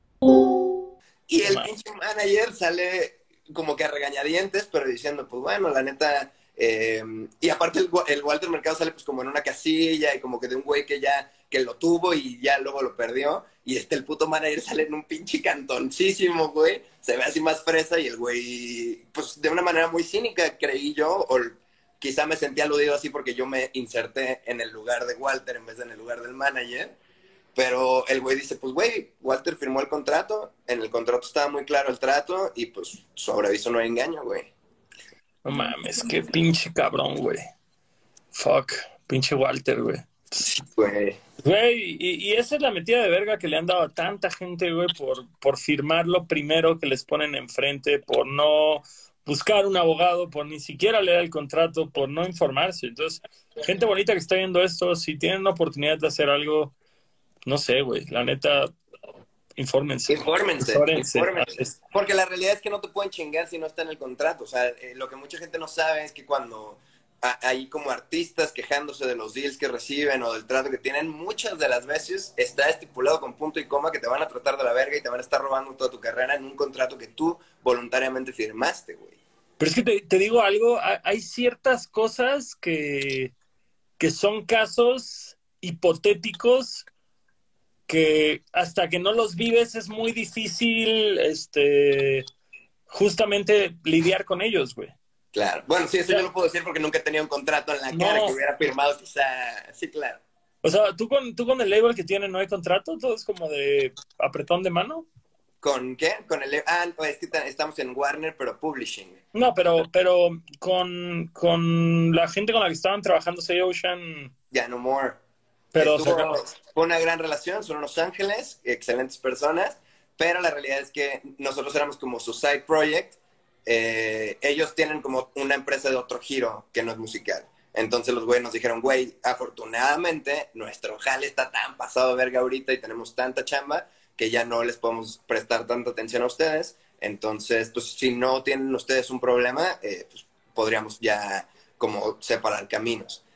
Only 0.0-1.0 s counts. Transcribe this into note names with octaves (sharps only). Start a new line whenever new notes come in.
C4
G4
F#4